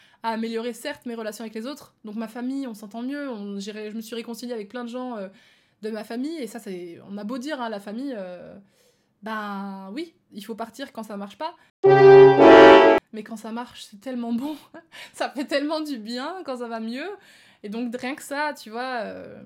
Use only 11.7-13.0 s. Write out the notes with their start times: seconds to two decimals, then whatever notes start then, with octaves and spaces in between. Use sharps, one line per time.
11.85 C#3 G4
12.38 A#3 C#4 E4 F#4 G4 A4